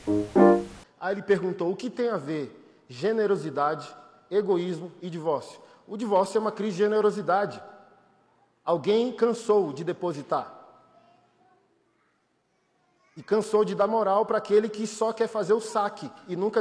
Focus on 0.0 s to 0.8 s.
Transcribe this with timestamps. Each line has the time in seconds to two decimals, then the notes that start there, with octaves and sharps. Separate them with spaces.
0.07 G#2
0.36 G3 D4 F4 A#4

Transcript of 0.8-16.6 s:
Aí ele perguntou: O que tem a ver generosidade, egoísmo e divórcio? O divórcio é uma crise de generosidade. Alguém cansou de depositar e cansou de dar moral para aquele que só quer fazer o saque e nunca